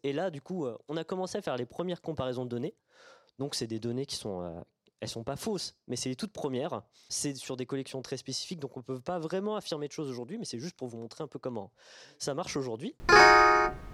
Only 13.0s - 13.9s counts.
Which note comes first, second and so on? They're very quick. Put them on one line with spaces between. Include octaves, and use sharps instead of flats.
F4 G#4 F#4 D#4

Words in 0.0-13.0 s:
Et là, du coup, euh, on a commencé à faire les premières comparaisons de données. Donc c'est des données qui sont... euh, elles sont pas fausses, mais c'est les toutes premières. C'est sur des collections très spécifiques, donc on ne peut pas vraiment affirmer de choses aujourd'hui, mais c'est juste pour vous montrer un peu comment ça marche aujourd'hui.